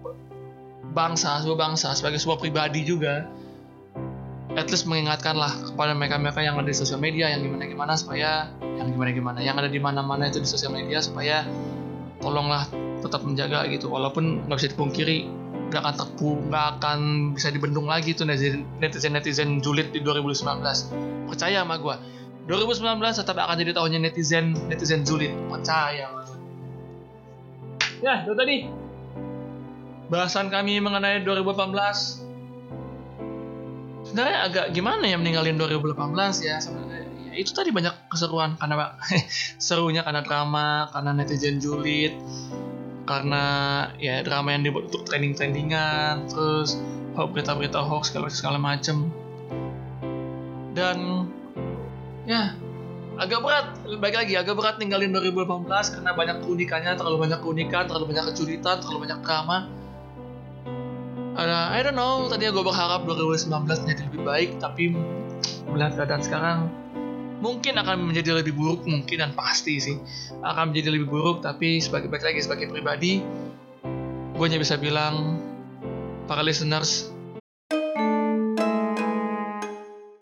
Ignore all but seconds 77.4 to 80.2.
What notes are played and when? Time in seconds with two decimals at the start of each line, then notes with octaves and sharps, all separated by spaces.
77.71 D#4 D#5
77.96 A3 D4 A4
78.57 G#3 E4 E5
78.97 E3 G#5
79.62 G#4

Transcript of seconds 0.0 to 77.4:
bangsa sebuah bangsa sebagai sebuah pribadi juga at least mengingatkanlah kepada mereka-mereka yang ada di sosial media yang gimana-gimana supaya yang gimana-gimana yang ada di mana-mana itu di sosial media supaya tolonglah tetap menjaga gitu. Walaupun nggak bisa dipungkiri nggak akan terpu nggak akan bisa dibendung lagi tuh netizen netizen julid di 2019 percaya sama gue 2019 tetap akan jadi tahunnya netizen netizen julid. Percaya ya itu tadi. Bahasan kami mengenai 2018 sebenarnya agak gimana ya meninggalin 2018 ya sebenarnya? Ya, itu tadi banyak keseruan karena serunya karena drama karena netizen julid karena ya drama yang dibuat untuk trending-trendingan terus berita-berita hoax segala segala macem. Dan ya agak berat. Baik lagi agak berat ninggalin 2018 karena banyak keunikannya terlalu banyak keunikan terlalu banyak kejulitan terlalu banyak drama. Ada I don't know tadinya gue berharap 2019 jadi lebih baik tapi melihat keadaan sekarang mungkin akan menjadi lebih buruk mungkin dan pasti sih. Akan menjadi lebih buruk tapi sebagai baik lagi sebagai pribadi gue hanya bisa bilang para listeners